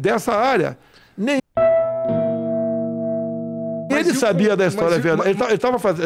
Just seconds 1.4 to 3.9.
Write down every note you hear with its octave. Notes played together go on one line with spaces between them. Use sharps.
B2 E5
A#2 E3 A#3